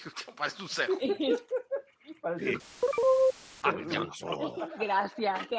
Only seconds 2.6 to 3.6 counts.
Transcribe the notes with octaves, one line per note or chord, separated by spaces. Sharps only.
B4
C#5
D6
A#4
C5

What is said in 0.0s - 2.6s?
parece un cejucho.